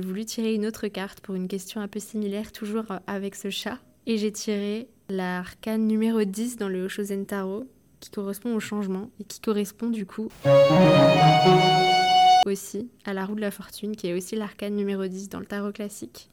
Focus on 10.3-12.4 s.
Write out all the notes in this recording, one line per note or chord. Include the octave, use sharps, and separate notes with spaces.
C#3 C#5
D#3
F#3
D#3 D#5
C#3
D#3 F#5
F#3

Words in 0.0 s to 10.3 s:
voulu tirer une autre carte pour une question un peu similaire, toujours avec ce chat. Et j'ai tiré l'arcane numéro 10 dans le Oshozen Tarot, qui correspond au changement et qui correspond du coup